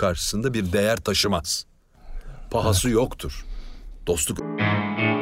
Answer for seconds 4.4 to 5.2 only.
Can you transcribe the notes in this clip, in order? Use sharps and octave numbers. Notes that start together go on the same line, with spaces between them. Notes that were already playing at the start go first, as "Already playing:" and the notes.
Already playing: E3 A3 D4 G#4
G#2 E3
A2 A3 D4 G#4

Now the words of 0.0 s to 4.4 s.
karşısında bir değer taşımaz. Pahası evet. yoktur. Dostluk